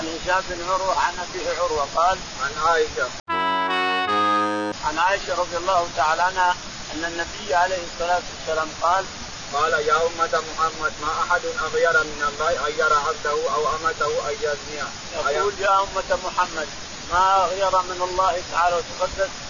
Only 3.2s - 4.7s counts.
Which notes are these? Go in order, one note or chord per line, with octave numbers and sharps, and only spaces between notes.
F#2 E4
F#4
G#2 G#4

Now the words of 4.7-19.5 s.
عن عائشة رضي الله تعالى عنها أن النبي عليه الصلاة والسلام قال قال يا أمة محمد ما أحد أغير من الله أن يرى عبده أو أمته أن يزني يقول يا أمة محمد ما أغير من الله تعالى وتقدس